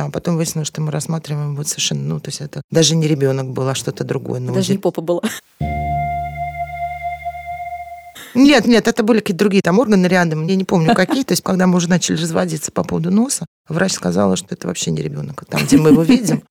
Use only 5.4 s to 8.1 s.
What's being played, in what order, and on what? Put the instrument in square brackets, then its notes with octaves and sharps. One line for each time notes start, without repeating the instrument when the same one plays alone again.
[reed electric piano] D2 [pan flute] F5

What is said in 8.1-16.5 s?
Нет, нет, это были какие-то другие там органы рядом. Я не помню, какие. То есть когда мы уже начали разводиться по поводу носа, Врач сказала, что это вообще не ребенок, там, где мы его видим.